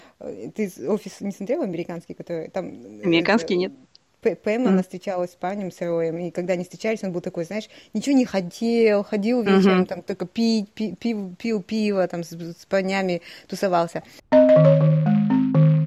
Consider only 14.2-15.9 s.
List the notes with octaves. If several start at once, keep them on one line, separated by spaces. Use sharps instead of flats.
C4 D#5
D#5
D#3
C#5
D#3
G#3
C4
D#3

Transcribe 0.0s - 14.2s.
э, ты офис не смотрел американский, который там... Американский нет. Пэм, она встречалась с парнем, с Роем, и когда они встречались, он был такой, знаешь, ничего не хотел, ходил вечером, mm-hmm. там только пить, пи, пил, пил пиво, там с, с парнями тусовался.